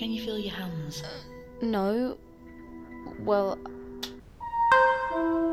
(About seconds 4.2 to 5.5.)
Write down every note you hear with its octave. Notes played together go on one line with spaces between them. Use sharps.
A#5
C5
E4